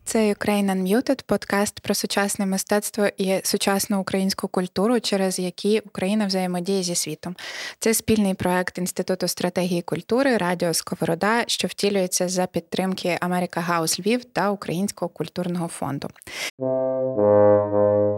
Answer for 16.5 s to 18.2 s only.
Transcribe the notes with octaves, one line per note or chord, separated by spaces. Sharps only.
C3
G#2
G#2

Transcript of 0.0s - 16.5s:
Це Ukraine Unmuted, подкаст про сучасне мистецтво і сучасну українську культуру, через які Україна взаємодіє зі світом. Це спільний проект Інституту стратегії культури Радіо Сковорода, що втілюється за підтримки Америка Хаус Львів та Українського культурного фонду.